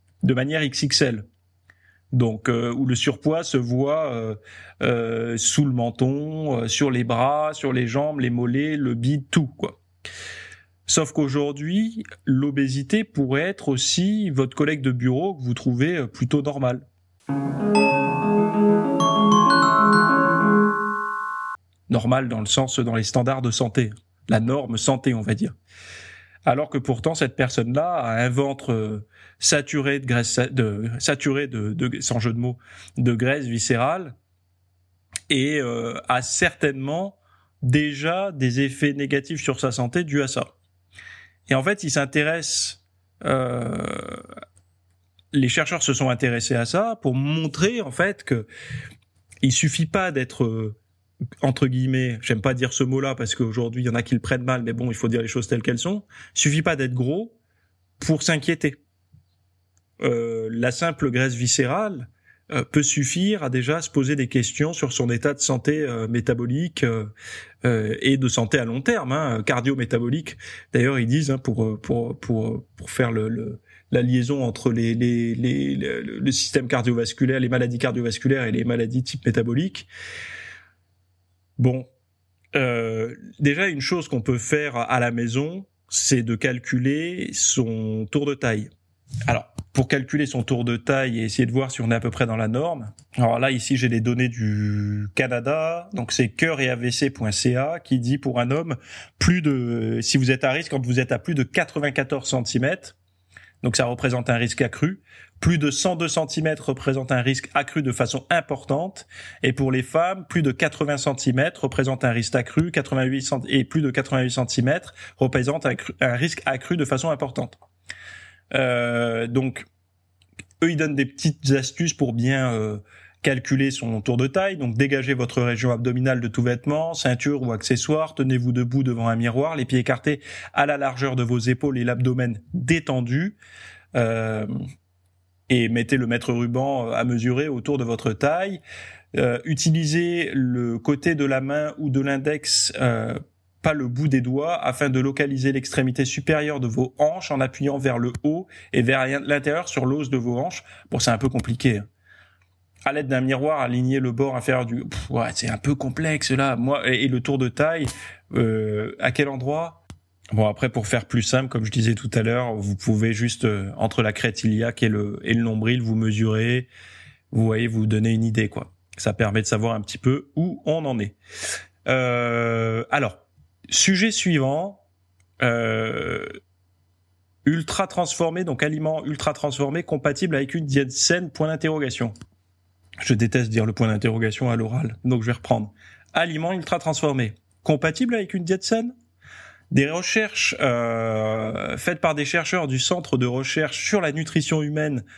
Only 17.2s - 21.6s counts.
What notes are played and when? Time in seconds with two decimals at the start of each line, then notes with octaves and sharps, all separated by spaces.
17.29 C#3
17.45 E2
17.60 G#3
17.75 C#4 A5
17.91 C#3
18.07 E2
18.22 G#3
18.38 E3
18.54 G#3
18.69 E3
18.84 C#4
19.00 E3 C#6
19.16 G#3
19.31 E3 C6
19.46 C#4 F#6
19.62 E3 E6
19.78 G#3
19.93 E3 F#6
20.09 C#4
20.25 E3
20.41 G#3